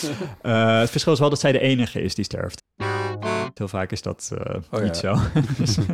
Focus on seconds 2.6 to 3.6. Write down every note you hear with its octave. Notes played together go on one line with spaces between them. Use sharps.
G#2 G3 F#4
C3 F#3 A3 C6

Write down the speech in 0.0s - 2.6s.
Eh, het verschil is wel dat zij de enige is die sterft.